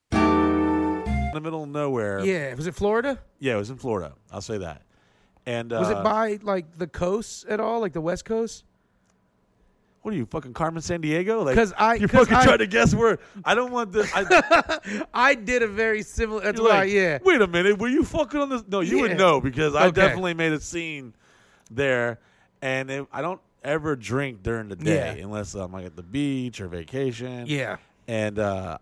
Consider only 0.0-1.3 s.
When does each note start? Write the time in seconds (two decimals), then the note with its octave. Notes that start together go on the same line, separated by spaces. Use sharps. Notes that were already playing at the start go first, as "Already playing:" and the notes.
0.12 E2 E3 F#3 A3 D#4 G4 A4
1.06 C#2 C3 F5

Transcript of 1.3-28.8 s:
the middle of nowhere. Yeah, was it Florida? Yeah, it was in Florida. I'll say that. And uh, Was it by like the coast at all, like the West Coast? What are you fucking Carmen Sandiego? Like 'Cause I- 'cause fucking I- trying to guess where. I don't want this. I, I did a very similar. That's why, like, yeah. Wait a minute, were you fucking on this? No, you Yeah. would know because I Okay. definitely made a scene there, and it, I don't ever drink during the day Yeah. unless I'm like at the beach or vacation. Yeah. and uh,